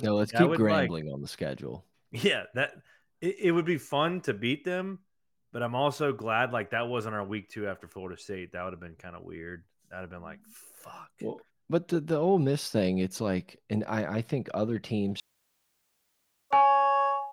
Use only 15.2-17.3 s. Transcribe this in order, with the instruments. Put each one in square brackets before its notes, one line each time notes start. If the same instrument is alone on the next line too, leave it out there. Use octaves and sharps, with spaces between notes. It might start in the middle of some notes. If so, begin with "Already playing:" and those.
[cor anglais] C#5 [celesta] G#5